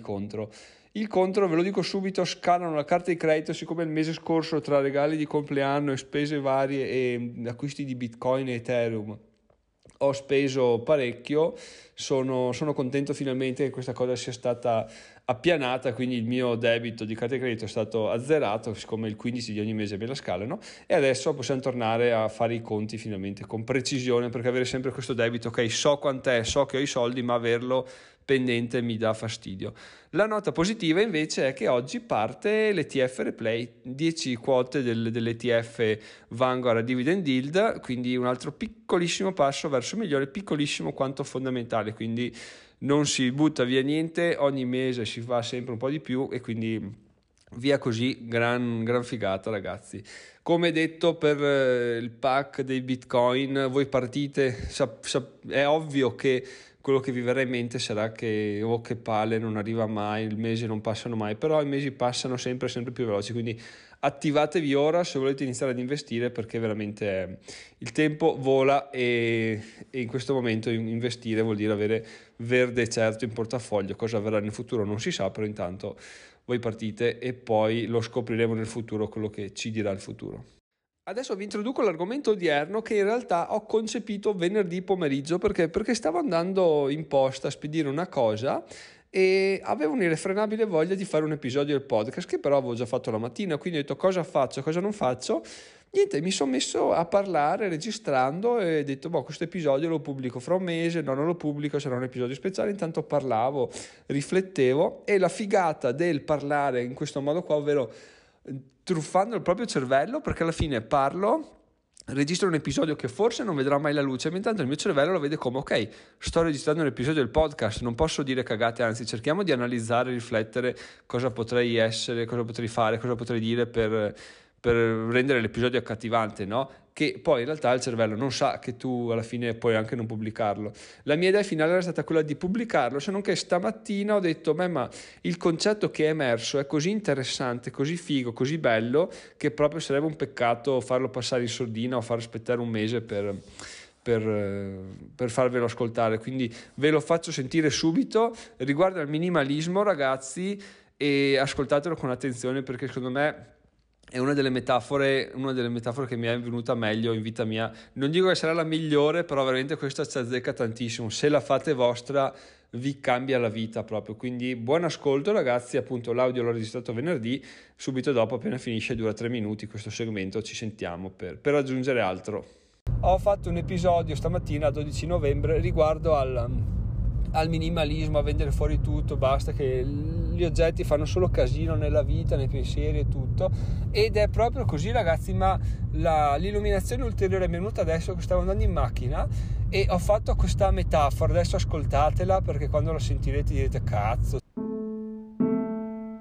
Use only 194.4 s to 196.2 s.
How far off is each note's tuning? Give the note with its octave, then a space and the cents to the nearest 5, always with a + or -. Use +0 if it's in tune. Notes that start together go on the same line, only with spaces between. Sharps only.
A3 -15
A3 +5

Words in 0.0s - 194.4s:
contro. Il contro, ve lo dico subito, scalano la carta di credito siccome il mese scorso tra regali di compleanno e spese varie e acquisti di Bitcoin e Ethereum ho speso parecchio, sono, sono, contento finalmente che questa cosa sia stata appianata, quindi il mio debito di carta di credito è stato azzerato, siccome il 15 di ogni mese me la scalano, e adesso possiamo tornare a fare i conti finalmente con precisione, perché avere sempre questo debito, ok, so quant'è, so che ho i soldi, ma averlo pendente mi dà fastidio. La nota positiva invece è che oggi parte l'ETF Replay, 10 quote del, dell'ETF Vanguard Dividend Yield, quindi un altro piccolissimo passo verso migliore, piccolissimo quanto fondamentale, quindi non si butta via niente, ogni mese si fa sempre un po' di più e quindi via così, gran, gran figata ragazzi. Come detto per eh, il pack dei bitcoin, voi partite, è ovvio che quello che vi verrà in mente sarà che oh che palle non arriva mai, il mese non passano mai, però i mesi passano sempre sempre più veloci, quindi attivatevi ora se volete iniziare ad investire perché veramente il tempo vola e, e in questo momento investire vuol dire avere verde certo in portafoglio, cosa avverrà nel futuro non si sa, però intanto voi partite e poi lo scopriremo nel futuro quello che ci dirà il futuro. Adesso vi introduco l'argomento odierno che in realtà ho concepito venerdì pomeriggio perché, perché stavo andando in posta a spedire una cosa e avevo un'irrefrenabile voglia di fare un episodio del podcast che però avevo già fatto la mattina, quindi ho detto cosa faccio, cosa non faccio. Niente, mi sono messo a parlare registrando e ho detto, boh, questo episodio lo pubblico fra un mese, no, non lo pubblico, sarà un episodio speciale. Intanto parlavo, riflettevo e la figata del parlare in questo modo qua, ovvero truffando il proprio cervello perché alla fine parlo registro un episodio che forse non vedrà mai la luce, ma intanto il mio cervello lo vede come ok, sto registrando un episodio del podcast, non posso dire cagate, anzi cerchiamo di analizzare, riflettere cosa potrei essere, cosa potrei fare, cosa potrei dire per per rendere l'episodio accattivante, no? Che poi in realtà il cervello non sa che tu alla fine puoi anche non pubblicarlo. La mia idea finale era stata quella di pubblicarlo, se non che stamattina ho detto, beh, ma il concetto che è emerso è così interessante, così figo, così bello, che proprio sarebbe un peccato farlo passare in sordina o far aspettare un mese per, per, per, farvelo ascoltare. Quindi ve lo faccio sentire subito. Riguardo al minimalismo, ragazzi, e ascoltatelo con attenzione perché secondo me è una delle metafore, una delle metafore che mi è venuta meglio in vita mia. Non dico che sarà la migliore, però veramente questa ci azzecca tantissimo. Se la fate vostra, vi cambia la vita proprio. Quindi buon ascolto, ragazzi. Appunto, l'audio l'ho registrato venerdì. Subito dopo, appena finisce, dura tre minuti questo segmento. Ci sentiamo per, per aggiungere altro. Ho fatto un episodio stamattina, 12 novembre, riguardo al, al minimalismo, a vendere fuori tutto. Basta che gli oggetti fanno solo casino nella vita, nei pensieri e tutto. Ed è proprio così ragazzi ma la, l'illuminazione ulteriore è venuta adesso che stavo andando in macchina e ho fatto questa metafora. Adesso ascoltatela perché quando la sentirete direte cazzo